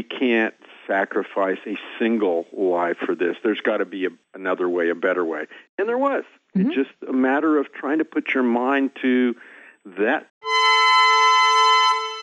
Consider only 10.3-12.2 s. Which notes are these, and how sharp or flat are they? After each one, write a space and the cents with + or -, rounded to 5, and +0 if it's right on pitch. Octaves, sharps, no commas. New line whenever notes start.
A4 +0 C6 -45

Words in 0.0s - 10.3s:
can't sacrifice a single life for this. There's got to be a, another way, a better way. And there was. Mm-hmm. It's just a matter of trying to put your mind to that